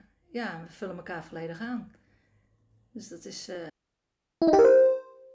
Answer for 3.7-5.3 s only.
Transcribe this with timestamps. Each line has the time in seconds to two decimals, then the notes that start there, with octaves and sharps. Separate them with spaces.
4.42 E4
4.47 D#4
4.53 G4
4.59 A#4
4.64 C5